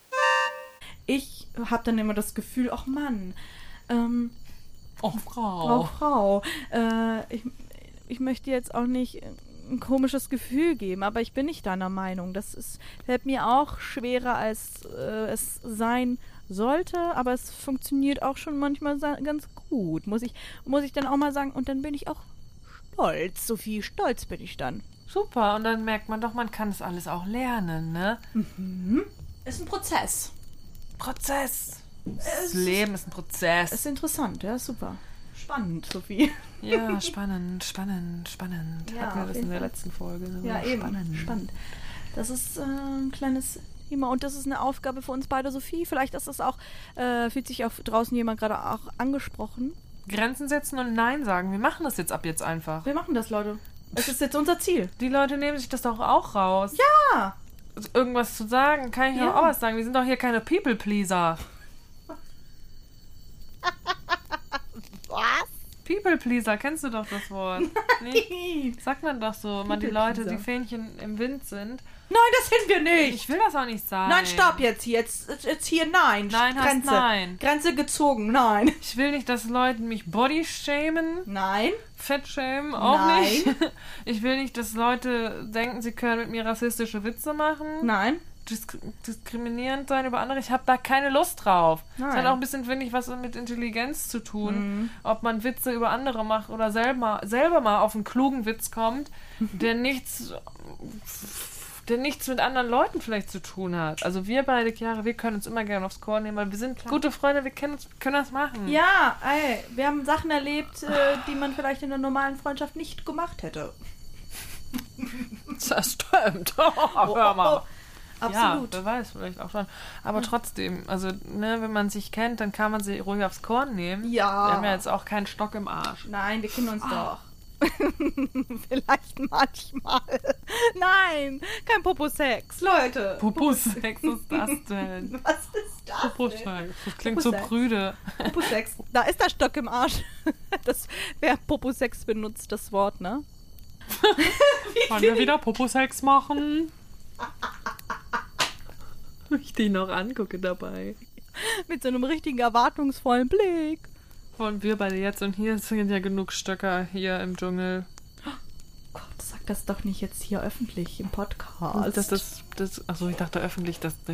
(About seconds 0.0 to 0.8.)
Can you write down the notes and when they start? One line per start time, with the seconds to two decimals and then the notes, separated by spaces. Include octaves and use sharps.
0.13 C5
0.17 D5
0.22 A#5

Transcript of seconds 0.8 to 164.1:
Ich habe dann immer das Gefühl, ach Mann, ähm, Oh, Frau, Frau. Frau, äh, ich, ich möchte jetzt auch nicht ein komisches Gefühl geben, aber ich bin nicht deiner Meinung. Das ist, fällt mir auch schwerer, als äh, es sein sollte, aber es funktioniert auch schon manchmal ganz gut, muss ich, muss ich dann auch mal sagen. Und dann bin ich auch stolz, Sophie, stolz bin ich dann. Super, und dann merkt man doch, man kann das alles auch lernen, ne? Mhm. Ist ein Prozess. Prozess. Das Leben ist ein Prozess. Ist interessant, ja, super. Spannend, Sophie. Ja, spannend, spannend, spannend. Ja, Hatten wir das in der Fall. letzten Folge. Ne? Ja, eben. Spannend. Spannend. Das ist äh, ein kleines Thema und das ist eine Aufgabe für uns beide, Sophie. Vielleicht ist das auch, äh, fühlt sich auch draußen jemand gerade auch angesprochen. Grenzen setzen und Nein sagen. Wir machen das jetzt ab jetzt einfach. Wir machen das, Leute. Es ist jetzt unser Ziel. Die Leute nehmen sich das doch auch raus. Ja. Irgendwas zu sagen, kann ich Ja. doch auch was sagen. Wir sind doch hier keine People-Pleaser. Was? People-Pleaser, kennst du doch das Wort? Nee, sagt man doch so, man die Leute, die Fähnchen im Wind sind. Nein, das sind wir nicht. Ich will das auch nicht sagen. Nein, stopp jetzt hier. Jetzt, jetzt- hier nein. Nein Grenze. nein. Grenze gezogen. Nein. Ich will nicht, dass Leute mich body-shamen. Nein. Fettschämen auch Nein. nicht. Ich will nicht, dass Leute denken, sie können mit mir rassistische Witze machen. Nein. Disk diskriminierend sein über andere. Ich habe da keine Lust drauf. Nein. Das hat auch ein bisschen, finde ich, was mit Intelligenz zu tun. Ob man Witze über andere macht oder selber, selber mal auf einen klugen Witz kommt, der nichts der nichts mit anderen Leuten vielleicht zu tun hat. Also wir beide, Chiara, wir können uns immer gerne aufs Korn nehmen, weil wir sind gute Freunde, wir können, uns, können das machen. Ja, ey, wir haben Sachen erlebt, äh, die man vielleicht in einer normalen Freundschaft nicht gemacht hätte. Das stimmt. Hör mal. Absolut. Ja, wer weiß, vielleicht auch schon. Aber trotzdem, also, ne, wenn man sich kennt, dann kann man sie ruhig aufs Korn nehmen. Ja. Wir haben ja jetzt auch keinen Stock im Arsch. Nein, wir kennen uns doch. Vielleicht manchmal. Nein, kein Popo-Sex. Leute. Popo-Sex ist das denn? Was ist das? Popo-Sex. Das klingt so Popo-Sex. prüde. Popo-Sex. Da ist der Stock im Arsch. Das, wer Popo-Sex benutzt, das Wort, ne? Wollen wir wieder Popo-Sex machen? Ich die noch angucke dabei. Mit so einem richtigen erwartungsvollen Blick. Wollen wir beide jetzt und hier sind ja genug Stöcker hier im Dschungel. Gott, sag das doch nicht jetzt hier öffentlich im Podcast. Das, das, das, achso, ich dachte öffentlich, dass